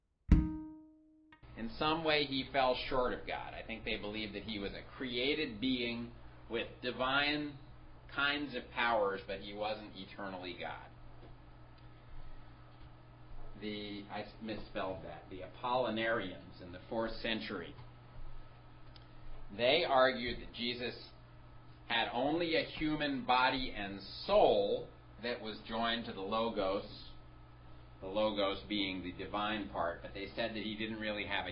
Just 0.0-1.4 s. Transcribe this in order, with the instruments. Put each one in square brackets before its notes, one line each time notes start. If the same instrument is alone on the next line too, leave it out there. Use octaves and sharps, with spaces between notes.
[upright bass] D#4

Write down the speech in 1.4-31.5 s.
In some way, he fell short of God. I think they believed that he was a created being with divine kinds of powers, but he wasn't eternally God. The I misspelled that. The Apollinarians in the fourth century. They argued that Jesus had only a human body and soul that was joined to the Logos, the Logos being the divine part, but they said that he didn't really have a